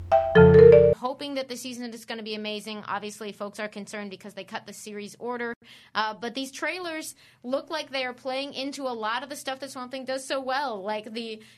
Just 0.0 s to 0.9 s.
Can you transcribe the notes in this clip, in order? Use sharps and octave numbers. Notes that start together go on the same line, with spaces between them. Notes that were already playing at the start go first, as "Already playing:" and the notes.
Already playing: F2
E5 G5
F2 C#3 F3 A4
A4
A#4
D5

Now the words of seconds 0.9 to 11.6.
hoping that the season is going to be amazing. Obviously, folks are concerned because they cut the series order, uh, but these trailers look like they are playing into a lot of the stuff that Swamp Thing does so well, like the